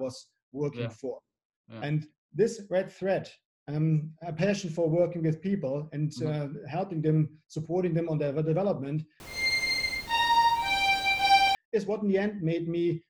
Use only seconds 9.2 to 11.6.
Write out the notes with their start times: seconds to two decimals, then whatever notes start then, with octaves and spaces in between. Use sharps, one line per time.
9.31 C7
10.09 A#5
10.61 G5
11.19 G5